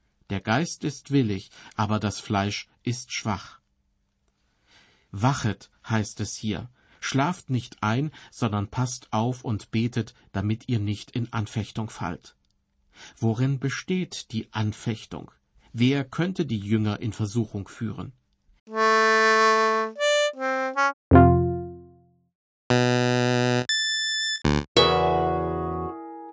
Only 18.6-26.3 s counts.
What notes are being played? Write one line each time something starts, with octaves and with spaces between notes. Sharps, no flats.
A3
D5
C4
C#4
F2 C3 F4
B2
A6
D2
E2 C#3 F#4 G#4 A#4 E5